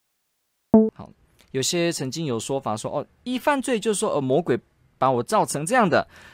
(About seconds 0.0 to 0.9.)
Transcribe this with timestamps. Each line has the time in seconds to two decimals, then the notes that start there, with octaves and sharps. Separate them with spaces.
0.74 A3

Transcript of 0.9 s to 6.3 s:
好，有些曾经有说法说，哦，一犯罪就说，呃，魔鬼把我造成这样的。